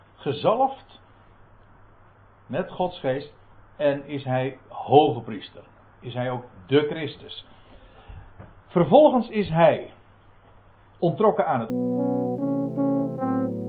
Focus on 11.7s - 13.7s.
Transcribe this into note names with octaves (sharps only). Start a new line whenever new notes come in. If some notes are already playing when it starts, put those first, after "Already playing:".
Already playing: B2 F#3 B3
C#4
C3 E3 A3 C4 C#4
C#4
A2 F#3 B3 C4